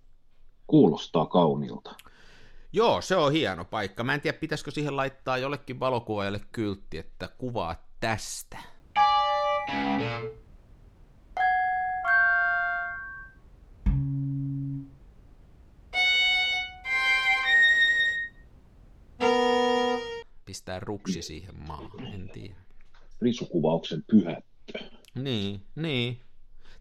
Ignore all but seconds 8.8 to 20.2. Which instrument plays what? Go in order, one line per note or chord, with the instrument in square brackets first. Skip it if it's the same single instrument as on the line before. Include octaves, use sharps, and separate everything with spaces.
[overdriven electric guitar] D5 [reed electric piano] G#5 [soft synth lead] B6
[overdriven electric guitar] C#2 C#3
[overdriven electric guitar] A#2 [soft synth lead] A4
[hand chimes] F#5 G#6
[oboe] F5 [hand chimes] C#6 G6
[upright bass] C#3
[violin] F#5
G5 C6
A#6
[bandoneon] B3 [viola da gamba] A#4